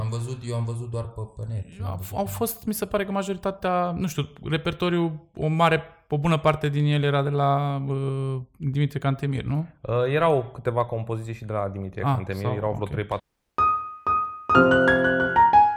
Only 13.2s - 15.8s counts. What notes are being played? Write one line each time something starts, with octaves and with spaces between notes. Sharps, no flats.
D#6
D#6
D#6
C3 F3 C4 F6
F#6
G#6
F#6
F#6
A#5
G#5